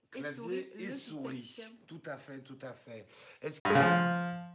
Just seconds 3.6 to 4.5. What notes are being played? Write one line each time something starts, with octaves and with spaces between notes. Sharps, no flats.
G2
G#3
C#3
F3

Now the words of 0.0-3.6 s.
et souris. Et. Tout à fait, tout à fait. Est-ce